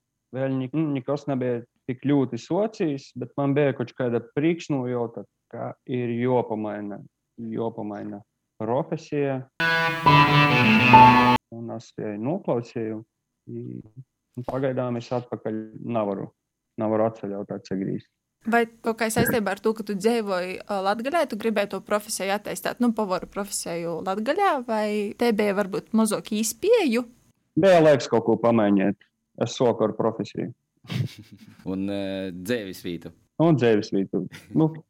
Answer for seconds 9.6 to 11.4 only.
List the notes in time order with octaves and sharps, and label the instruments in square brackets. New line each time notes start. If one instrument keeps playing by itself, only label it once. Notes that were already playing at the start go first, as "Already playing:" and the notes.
Already playing: [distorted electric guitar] E3
[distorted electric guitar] D3 [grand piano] B5
[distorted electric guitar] D3
B2
A2
B2
[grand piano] A5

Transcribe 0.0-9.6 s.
Vēl nekas nebija tik ļoti socijas, bet man bija kaut kāda priekšnojauta, ka ir jopamaina, jopamaina profesija,